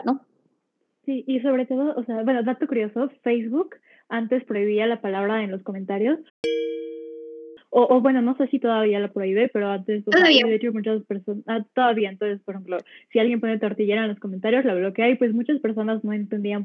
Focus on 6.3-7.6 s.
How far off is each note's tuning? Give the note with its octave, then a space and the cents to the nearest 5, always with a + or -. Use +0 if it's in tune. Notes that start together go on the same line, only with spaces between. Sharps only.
E4 -10 A#4 +0